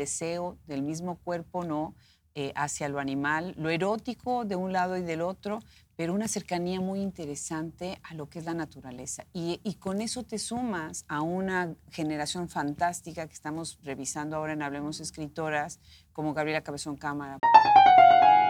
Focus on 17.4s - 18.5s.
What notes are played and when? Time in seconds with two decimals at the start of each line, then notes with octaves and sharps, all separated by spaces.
17.43 A#5
17.54 A5
17.65 G#5
17.76 G5
17.86 F#5
17.98 F5
18.10 F#5
18.22 G#5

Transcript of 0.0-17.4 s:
deseo del mismo cuerpo, ¿no? Eh, hacia lo animal, lo erótico de un lado y del otro, pero una cercanía muy interesante a lo que es la naturaleza. Y, con eso te sumas a una generación fantástica que estamos revisando ahora en Hablemos Escritoras, como Gabriela Cabezón Cámara,